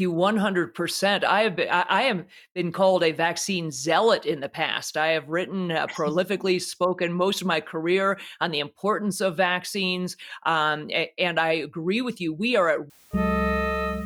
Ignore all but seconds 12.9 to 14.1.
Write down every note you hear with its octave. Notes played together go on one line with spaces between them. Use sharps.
C#2 F#3 G#3 A4 D#5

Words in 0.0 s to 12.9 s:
you 100%. I have been, I, I have been called a vaccine zealot in the past. I have written uh, prolifically, spoken most of my career on the importance of vaccines. Um, and I agree with you. We are at